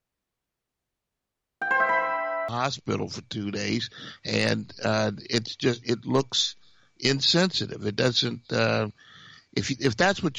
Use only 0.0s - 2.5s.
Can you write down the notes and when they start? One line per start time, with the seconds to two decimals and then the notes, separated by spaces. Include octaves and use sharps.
1.61 G5
1.71 C5
1.80 E5
1.89 B5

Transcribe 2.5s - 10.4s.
hospital for two days, and uh, it's just it looks insensitive. It doesn't. Uh, if you- if that's what